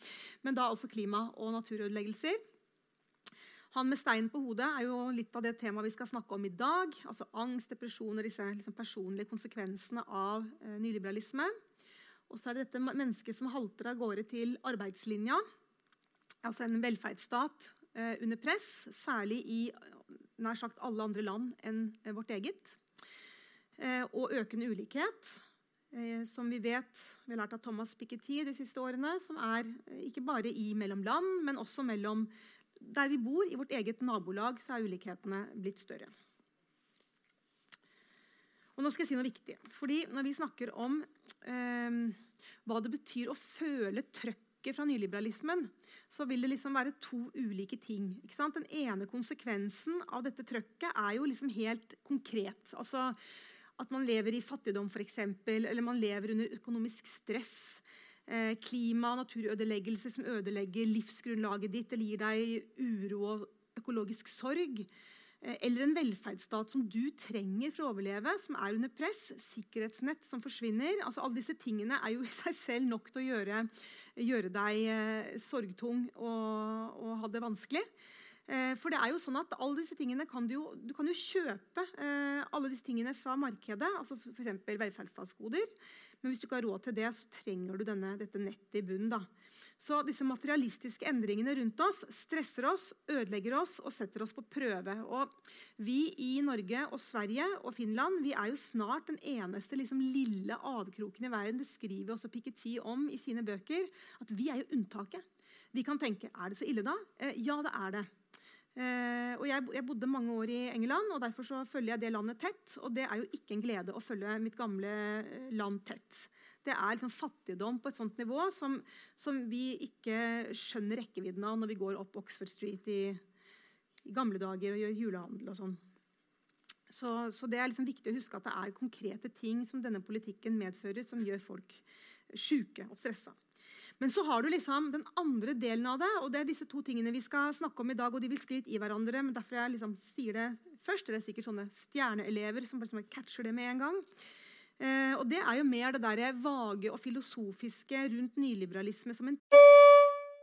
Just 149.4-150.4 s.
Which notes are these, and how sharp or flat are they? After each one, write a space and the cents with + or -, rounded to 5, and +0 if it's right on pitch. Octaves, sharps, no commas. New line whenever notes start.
D5 -35